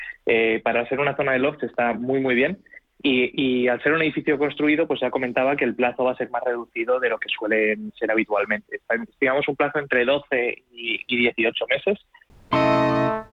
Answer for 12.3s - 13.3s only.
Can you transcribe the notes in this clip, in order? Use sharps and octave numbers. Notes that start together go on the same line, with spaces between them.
C3 A3 C#4 E4 D#5 E5 A5 C6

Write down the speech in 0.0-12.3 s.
eh, para ser una zona de lofts está muy, muy bien. Y, al ser un edificio construido, pues ya comentaba que el plazo va a ser más reducido de lo que suelen ser habitualmente. Estimamos un plazo entre 12 y, 18 meses,